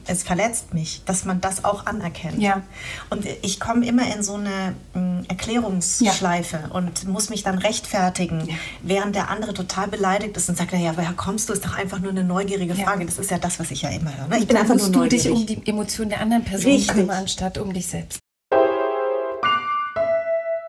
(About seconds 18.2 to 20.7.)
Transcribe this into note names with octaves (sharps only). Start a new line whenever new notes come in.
E4 G4 G#4 A#4 C5 C#5
D6 F#6 C7 F7
E5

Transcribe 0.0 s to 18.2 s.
es verletzt mich, dass man das auch anerkennt. Ja. Und ich komme immer in so eine m, Erklärungsschleife ja. und muss mich dann rechtfertigen, ja. während der andere total beleidigt ist und sagt, ja, woher kommst du? Ist doch einfach nur eine neugierige Frage. Das ist ja das, was ich ja immer höre. Ne? Ich bin einfach nur neugierig. du dich um die Emotionen der anderen Person Richtig. kümmern, anstatt um dich selbst.